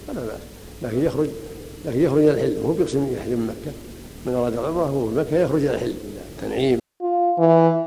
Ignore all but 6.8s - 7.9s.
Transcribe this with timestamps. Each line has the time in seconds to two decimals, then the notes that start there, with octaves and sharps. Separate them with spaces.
7.01 F4
7.38 E3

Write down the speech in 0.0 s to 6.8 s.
فلا بأس. لكن يخرج لكن يخرج إلى الحل. هو بيقسم يحلم من مكة. من أراد العمرة هو في مكة يخرج إلى الحل. إلى تنعيم